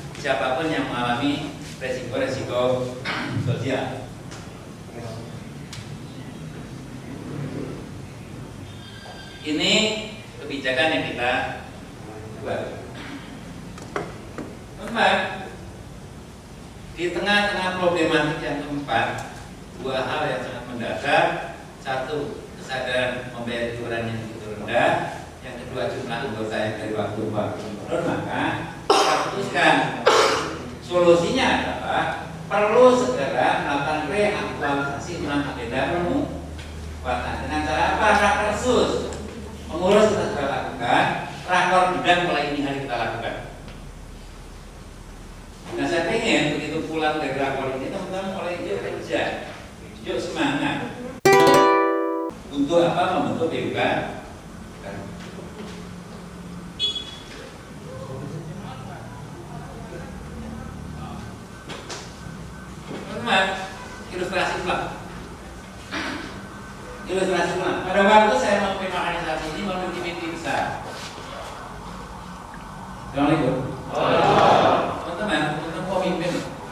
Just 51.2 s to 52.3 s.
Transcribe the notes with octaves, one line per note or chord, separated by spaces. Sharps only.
G4
B4
E4
C#4
D5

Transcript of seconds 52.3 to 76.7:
untuk apa membentuk BUK. Teman-teman, ilustrasi pulang. Ilustrasi pulang. Pada waktu saya memimpin organisasi ini memimpin tim besar. Assalamualaikum. Teman-teman, untuk pemimpin,